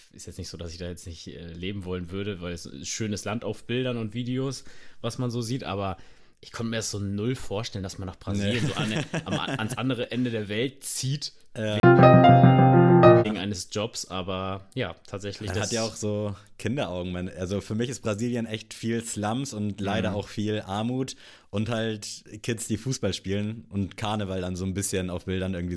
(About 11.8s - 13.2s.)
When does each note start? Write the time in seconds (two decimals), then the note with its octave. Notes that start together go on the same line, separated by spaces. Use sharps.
11.83 C3 F4
11.99 C3 D#5
12.13 C3
12.24 C3 F5
12.43 C3
12.58 C3
12.73 F3
12.88 F3
13.03 A#2 D#5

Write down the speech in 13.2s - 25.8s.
wegen eines Jobs, aber ja, tatsächlich. Er hat ja auch so Kinderaugen. Also für mich ist Brasilien echt viel Slums und leider mhm. auch viel Armut und halt Kids, die Fußball spielen und Karneval dann so ein bisschen auf Bildern irgendwie